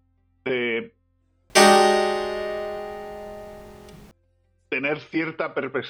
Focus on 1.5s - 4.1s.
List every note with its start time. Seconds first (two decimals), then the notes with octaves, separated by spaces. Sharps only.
1.55 G#3 D4 D#4 F#4 G4